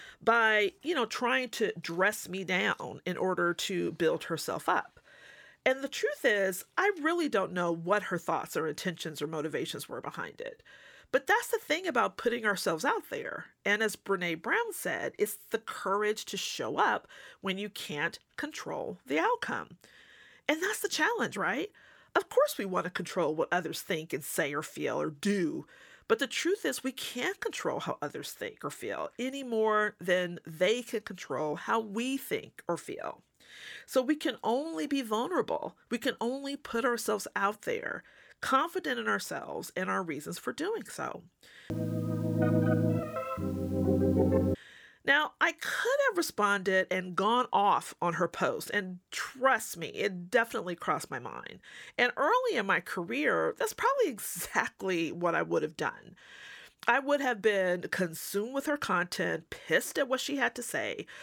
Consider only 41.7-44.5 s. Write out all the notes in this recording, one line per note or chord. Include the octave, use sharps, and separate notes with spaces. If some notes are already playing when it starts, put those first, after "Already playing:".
Already playing: A2 E3 B3 D#4
D#5 F#5
G5
D#5 F#5
E5
D#5
C5 E5
F#2 D#3 G3 C4
F#4
G4
F#4 A4
A4 C5